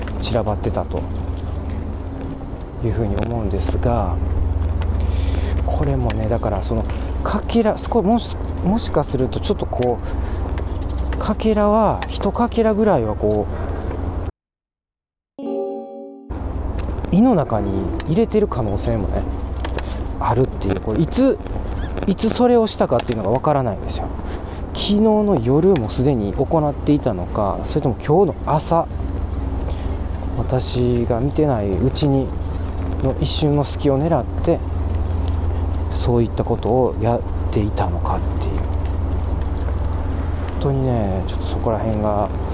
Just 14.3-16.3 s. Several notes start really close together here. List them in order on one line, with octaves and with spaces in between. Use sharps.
C#4 A#3 G4